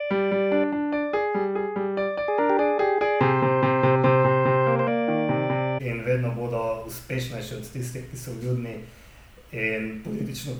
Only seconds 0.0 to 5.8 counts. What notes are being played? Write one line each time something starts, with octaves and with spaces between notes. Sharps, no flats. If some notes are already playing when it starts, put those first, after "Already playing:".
Already playing: D5
G3
G3
D4
D4
D5
G#4
G3
G#4
G3
D5
D5
G#4
D4 A#4
G4
G#4 D5
G4 G#4
G#4 D5
C3 C5
C3
C3
C3
C3 C5
C3
C3
A#3
C5
A#3 D5
D#3
C3
C3